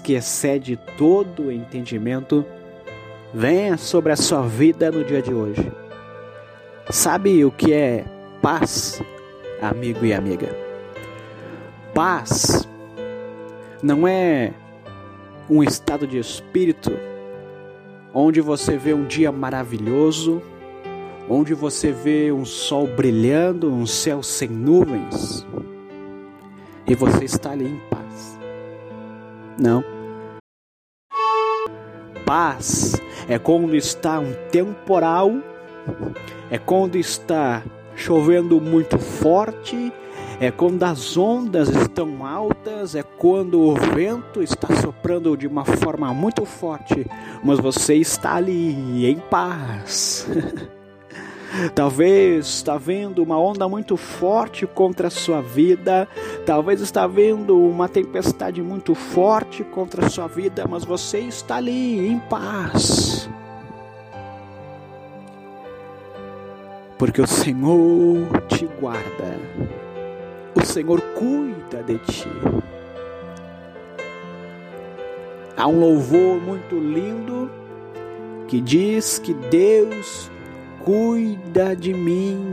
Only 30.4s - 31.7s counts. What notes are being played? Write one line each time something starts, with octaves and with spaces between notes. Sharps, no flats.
A4 C#6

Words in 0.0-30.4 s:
que excede todo entendimento, venha sobre a sua vida no dia de hoje. Sabe o que é paz, amigo e amiga? Paz não é um estado de espírito onde você vê um dia maravilhoso, onde você vê um sol brilhando, um céu sem nuvens, e você está ali em paz. Não.